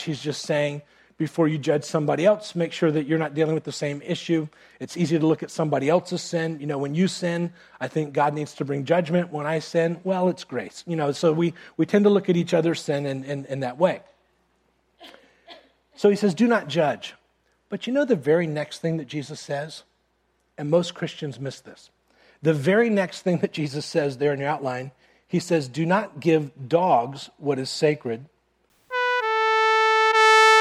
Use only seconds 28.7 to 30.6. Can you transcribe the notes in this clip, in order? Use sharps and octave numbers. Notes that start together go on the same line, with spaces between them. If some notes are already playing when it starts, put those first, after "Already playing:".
B4
A4
A4